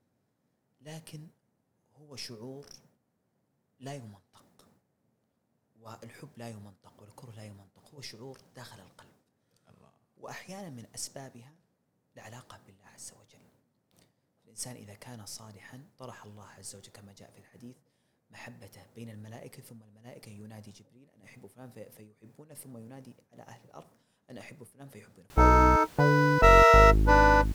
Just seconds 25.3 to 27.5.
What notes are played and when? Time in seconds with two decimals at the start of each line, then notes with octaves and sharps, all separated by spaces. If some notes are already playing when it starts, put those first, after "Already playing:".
25.37 B1 D#4 A4
25.99 D3 B4
26.42 F#1 A#4 E5 E6
26.74 G#1
27.07 D4 B4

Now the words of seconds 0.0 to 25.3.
لكن هو شعور لا يمنطق. والحب لا يمنطق والكره لا يمنطق. هو شعور داخل القلب. الله. وأحيانا من أسبابها العلاقة بالله عز وجل. الإنسان إذا كان صالحا طرح الله عز وجل كما جاء في الحديث محبته بين الملائكة ثم الملائكة ينادي جبريل أنا أحب فلان فيحبونه ثم ينادي على أهل الأرض أنا أحب فلان فيحبونه.